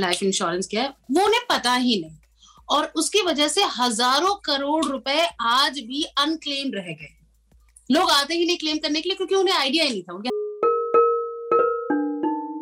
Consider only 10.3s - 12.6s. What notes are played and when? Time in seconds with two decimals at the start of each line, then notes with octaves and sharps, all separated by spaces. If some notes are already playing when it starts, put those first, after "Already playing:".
Already playing: G#4
10.63 A#4
10.94 A#4
11.52 A#4
11.59 B4
11.90 D4
12.23 D#4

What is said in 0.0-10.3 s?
लाइफ इंश्योरेंस क्या है वो उन्हें पता ही नहीं। और उसकी वजह से हज़ारों करोड़ रुपए आज भी अनक्लेम रह गए। लोग आते ही नहीं क्लेम करने के लिए क्योंकि उन्हें आइडिया ही नहीं था। उनके